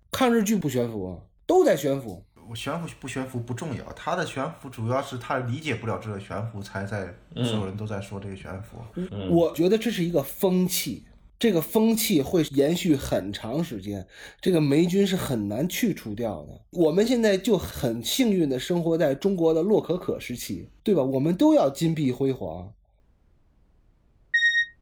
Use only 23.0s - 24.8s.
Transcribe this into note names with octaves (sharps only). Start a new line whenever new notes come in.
A#6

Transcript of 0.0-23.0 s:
抗日剧不悬浮啊，都在悬浮。我悬浮不悬浮不重要，他的悬浮主要是他理解不了这个悬浮，才在所有人都在说这个悬浮。我觉得这是一个风气，这个风气会延续很长时间，这个霉菌是很难去除掉的。我们现在就很幸运的生活在中国的洛可可时期，对吧？我们都要金碧辉煌，